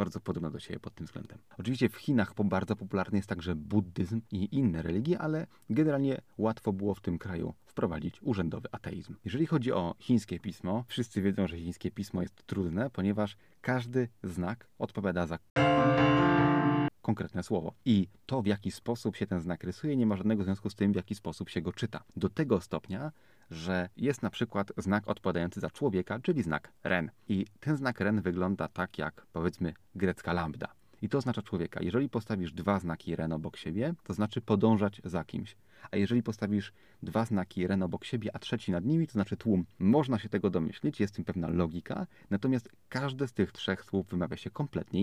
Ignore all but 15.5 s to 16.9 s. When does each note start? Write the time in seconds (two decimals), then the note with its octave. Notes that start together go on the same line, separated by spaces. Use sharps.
15.56 D2 C5 F5
15.77 C3
15.98 D2
16.17 F3
16.38 D2
16.58 C3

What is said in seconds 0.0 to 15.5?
bardzo podobna do siebie pod tym względem. Oczywiście w Chinach bardzo popularny jest także buddyzm i inne religie, ale generalnie łatwo było w tym kraju wprowadzić urzędowy ateizm. Jeżeli chodzi o chińskie pismo, wszyscy wiedzą, że chińskie pismo jest trudne, ponieważ każdy znak odpowiada za